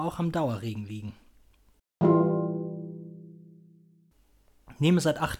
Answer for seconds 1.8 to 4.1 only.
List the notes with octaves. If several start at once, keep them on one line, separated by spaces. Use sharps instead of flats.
E3 G3 F4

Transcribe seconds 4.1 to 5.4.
Nehme seit acht